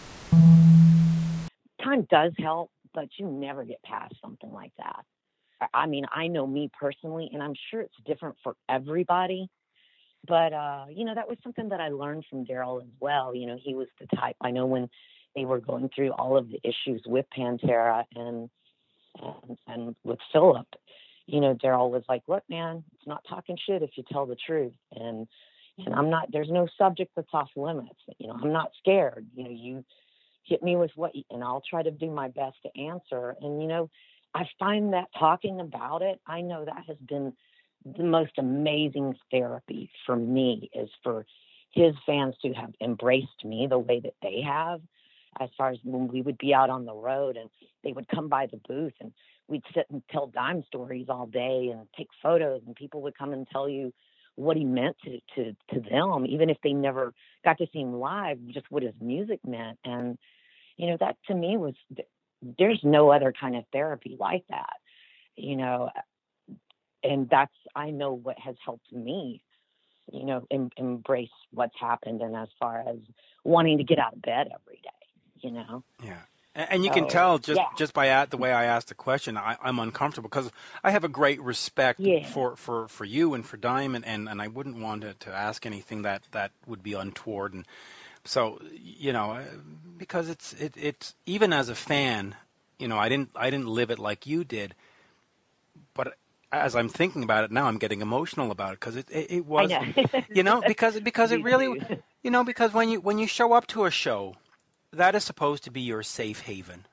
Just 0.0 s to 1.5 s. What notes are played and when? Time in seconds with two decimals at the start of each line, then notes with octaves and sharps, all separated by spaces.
0.32 E3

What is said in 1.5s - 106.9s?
time does help, but you never get past something like that. I- mean, I know me personally, and I'm sure it's different for everybody. But uh, you know, that was something that I learned from Darrell as well. You know, he was the type. I know when they were going through all of the issues with Pantera and and, and with Philip, you know, Darrell was like, "Look, man, it's not talking shit if you tell the truth." And and I'm not. There's no subject that's off limits. You know, I'm not scared. You know, you hit me with what, and I'll try to do my best to answer. And you know, I find that talking about it, I know that has been the most amazing therapy for me is for his fans to have embraced me the way that they have as far as when we would be out on the road and they would come by the booth and we'd sit and tell dime stories all day and take photos and people would come and tell you what he meant to to to them even if they never got to see him live just what his music meant. And you know that to me was there's no other kind of therapy like that you know and that's i know what has helped me you know em- embrace what's happened and as far as wanting to get out of bed every day you know yeah and, and you can tell just yeah. just by at the way I asked the question, I, I'm uncomfortable because I have a great respect Yeah. for, for, for you and for Diamond, and, and I wouldn't want to, to ask anything that, that would be untoward. And so, you know, uh, because it's it, it's even as a fan, you know, I didn't I didn't live it like you did, but as I'm thinking about it now, I'm getting emotional about it because it, it it was know. you know because because it really you know because when you when you show up to a show that is supposed to be your safe haven.